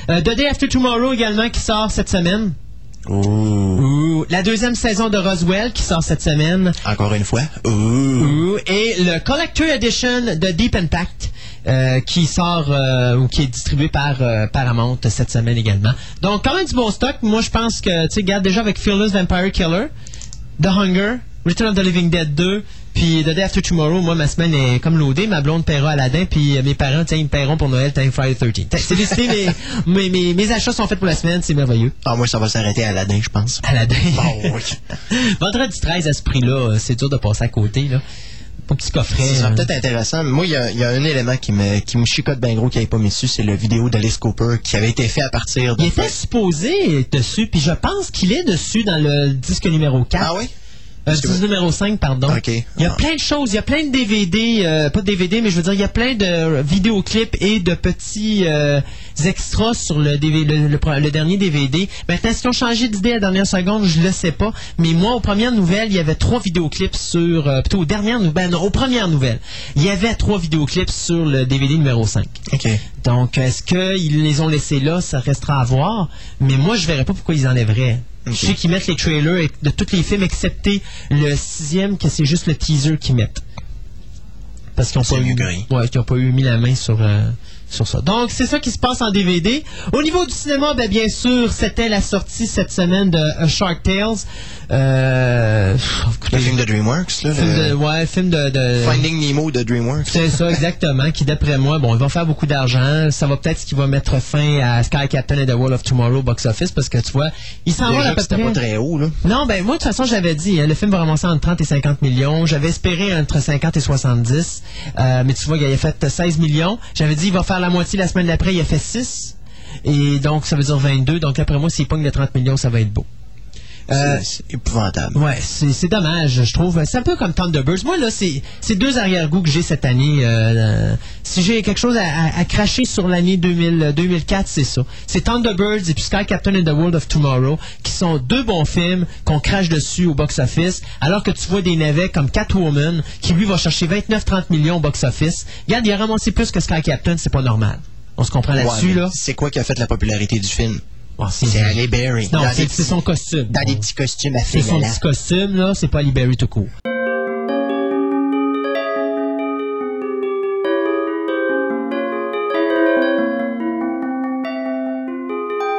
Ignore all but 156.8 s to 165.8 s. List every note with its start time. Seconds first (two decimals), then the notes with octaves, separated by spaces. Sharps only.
156.85 A#3 C5
157.07 G4
157.27 A#3
157.49 C#4 C#5
157.70 G4
157.91 C#4
158.12 C#4
158.33 G#4
158.54 G#4
158.64 C#5
158.75 G#4 E5
158.96 C#4
159.17 C#4
159.39 G#4
159.59 G#4
159.81 C4
160.02 G4
160.23 G4
160.43 G4
160.65 E4 C#5
160.86 G#4
161.07 E4
161.28 G4 C5
161.49 C#4
161.70 A#3
161.91 F4 C#5
162.12 G#4
162.33 G#4
162.50 C#5
162.54 E4 E5
162.70 C5
162.76 E4
162.86 C#5
162.97 C4
163.02 C#5
163.18 A#3
163.40 A#3
163.60 E4
163.81 C4
164.02 C4
164.24 C4
164.44 C4 E5
164.66 C4
164.86 C4
165.08 F4
165.29 G#4
165.50 G#4
165.60 G5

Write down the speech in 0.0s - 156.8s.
Euh, The Day After Tomorrow également qui sort cette semaine. Ouh. Ouh. La deuxième saison de Roswell qui sort cette semaine. Encore une fois. Ouh. Et le Collector Edition de Deep Impact euh, qui sort euh, ou qui est distribué par euh, Paramount cette semaine également. Donc quand même du bon stock. Moi je pense que tu sais regarde déjà avec Fearless Vampire Killer, The Hunger, Return of the Living Dead 2, puis The Day After Tomorrow, moi ma semaine est comme loadée, ma blonde paiera Aladdin, puis euh, mes parents tiens ils me paieront pour Noël, tiens Friday 13. Tiens, C'est décidé, mes, mes, mes, mes achats sont faits pour la semaine, c'est merveilleux. Ah, moi, ça va s'arrêter à Aladdin, je pense. Aladdin. Bon, oui. Vendredi 13 à ce prix-là, euh, c'est dur de passer à côté. Là. Mon petit coffret. Ça serait euh, peut-être intéressant. Moi, il y a, il y a un élément qui me, qui me chicote bien gros qui n'avait pas mis dessus, c'est le vidéo d'Alice Cooper qui avait été fait à partir de... Il était supposé être dessus, puis je pense qu'il est dessus dans le disque numéro 4. Ah oui? Euh, que- numéro 5, pardon. Il y a Ah. plein de choses, il y a plein de DVD, euh, pas de DVD, mais je veux dire, il y a plein de vidéoclips et de petits euh, extras sur le, DV le, le pre- le dernier DVD. Maintenant, est-ce qu'ils ont changé d'idée à la dernière seconde? Je le sais pas. Mais moi, aux premières nouvelles, il y avait trois vidéoclips sur... Euh, plutôt aux dernières nouvelles, non, aux premières nouvelles. Il y avait trois vidéoclips sur le DVD numéro 5. OK. Donc, est-ce qu'ils les ont laissés là? Ça restera à voir. Mais moi, je verrais pas pourquoi ils enlèveraient. Ok. Je sais qu'ils mettent les trailers de tous les films, excepté le sixième, que c'est juste le teaser qu'ils mettent. parce qu'ils n'ont pas, eu- ouais, qu'ils ont pas eu mis la main sur, euh, sur ça. Donc, c'est ça qui se passe en DVD. Au niveau du cinéma, ben, bien sûr, c'était la sortie cette semaine de A Shark Tales. Euh, Le film de DreamWorks, là. film le de, ouais, film de, de- Finding Nemo de DreamWorks. c'est ça, exactement, qui d'après moi, bon, il va faire beaucoup d'argent. Ça va peut-être ce qui va mettre fin à Sky Captain et The World of Tomorrow box office parce que tu vois, ils s'en vont à peu près. pas très haut, là. Non, ben moi de toute façon j'avais dit, hein, le film va ramasser entre 30 et 50 millions. J'avais espéré entre 50 et 70, euh, mais tu vois, il a fait 16 millions. J'avais dit il va faire la moitié la semaine d'après, il a fait 6. Et donc ça veut dire 22. Donc après moi, s'il pogne les 30 millions, ça va être beau. Euh, C'est épouvantable. Ouais, c'est dommage, je trouve. C'est un peu comme Thunderbirds. Moi, là, c'est deux arrière-goûts que j'ai cette année. euh, euh, si j'ai quelque chose à, à- à cracher sur l'année 2000, euh, 2004, c'est ça. C'est Thunderbirds et puis Sky Captain and the World of Tomorrow, qui sont deux bons films qu'on crache dessus au box-office, alors que tu vois des navets comme Catwoman, qui lui va chercher 29-30 millions au box-office. Regarde, il a ramassé plus que Sky Captain, c'est pas normal. On se comprend là-dessus, là. C'est quoi qui a fait la popularité du film? Bon, C'est Halle Berry. Non, c'est son costume. Dans des petits costumes à C'est son petit costume, là, c'est pas Liberty tout court.